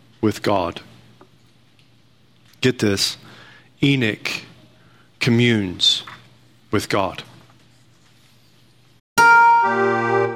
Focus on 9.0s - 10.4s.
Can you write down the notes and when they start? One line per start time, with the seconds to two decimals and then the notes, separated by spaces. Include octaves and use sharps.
9.18 A#4
9.63 A#2 G4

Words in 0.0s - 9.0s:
with God. Get this Enoch communes with God.